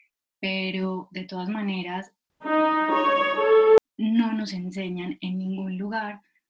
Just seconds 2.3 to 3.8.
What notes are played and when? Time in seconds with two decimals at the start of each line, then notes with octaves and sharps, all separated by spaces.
2.44 D#4
2.95 C#5
3.39 A4